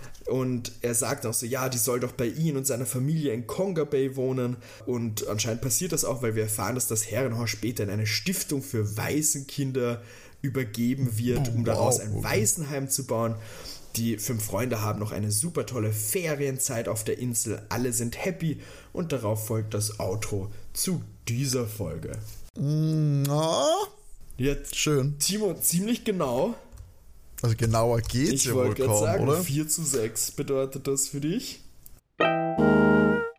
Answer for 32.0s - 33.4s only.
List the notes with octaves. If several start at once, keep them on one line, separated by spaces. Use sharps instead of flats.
E3 D#5 E5 G5
D#2 G#3 A#4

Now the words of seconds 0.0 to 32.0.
Und er sagt auch so, ja, die soll doch bei ihm und seiner Familie in Conga Bay wohnen. Und anscheinend passiert das auch, weil wir erfahren, dass das Herrenhaus später in eine Stiftung für Waisenkinder übergeben wird, um daraus ein Waisenheim zu bauen. Die fünf Freunde haben noch eine super tolle Ferienzeit auf der Insel. Alle sind happy und darauf folgt das Outro zu dieser Folge. Na, jetzt schön. Timo, ziemlich genau. Also genauer geht's ich ja wohl kaum, sagen, oder? 4 zu 6 bedeutet das für dich.